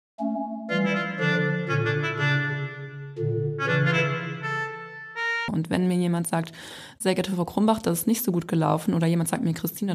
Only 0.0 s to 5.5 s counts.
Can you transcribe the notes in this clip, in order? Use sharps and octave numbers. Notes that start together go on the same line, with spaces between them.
A3 C#4
E3 G3 F4
E4
F4
D3 F3 D4
A#2 D3 C#4
D4
E4
C#3 D4
A#2 D3
C#4
C#3 E3 D4
F4
E4
A4
A#4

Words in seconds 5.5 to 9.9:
Und wenn mir jemand sagt, sehr geehrte Frau Krumbach, das ist nicht so gut gelaufen, oder jemand sagt mir, Christina,